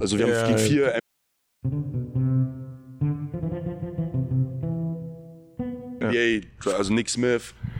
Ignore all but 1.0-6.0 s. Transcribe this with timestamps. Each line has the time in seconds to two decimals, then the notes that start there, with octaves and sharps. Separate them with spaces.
1.65 C3
1.72 D3
1.94 B2
2.15 C3
3.01 D3
3.34 F3
3.43 E3
3.52 F3
3.66 F3
3.83 F3
3.98 E3
4.14 C3
4.31 C3
4.63 E3
5.59 B3